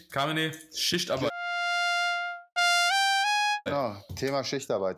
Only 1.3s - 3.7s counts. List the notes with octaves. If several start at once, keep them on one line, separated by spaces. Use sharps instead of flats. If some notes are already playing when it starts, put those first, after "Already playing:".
Already playing: F5
F5
G5
G#5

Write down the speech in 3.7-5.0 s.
Genau, Thema Schichtarbeit.